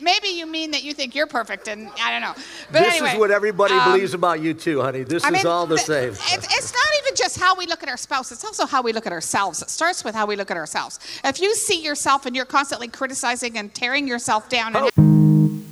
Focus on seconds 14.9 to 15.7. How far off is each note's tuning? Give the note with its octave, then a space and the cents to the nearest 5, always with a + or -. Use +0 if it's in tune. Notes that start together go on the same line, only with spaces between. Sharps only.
D#3 +0 G#3 +0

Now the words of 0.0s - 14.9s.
Maybe you mean that you think you're perfect, and I don't know. But this anyway, is what everybody um, believes about you too, honey. This I is mean, all the same. It's, it's not even just how we look at our spouse; it's also how we look at ourselves. It starts with how we look at ourselves. If you see yourself and you're constantly criticizing and tearing yourself down and oh.